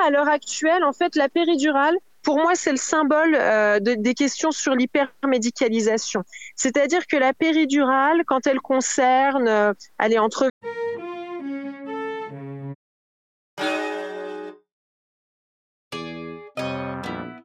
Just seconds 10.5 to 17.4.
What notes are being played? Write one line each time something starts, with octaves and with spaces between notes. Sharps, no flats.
A#4
F4
C#4
A4
C#3
F#3 G#3 D#4
E2 G#4 D5
F2 C3 G3 C#5 D#5
A#1 B3 E4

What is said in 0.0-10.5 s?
à l'heure actuelle, en fait, la péridurale, pour moi, c'est le symbole euh, des questions sur l'hypermédicalisation. C'est-à-dire que la péridurale, quand elle concerne, euh, elle est entre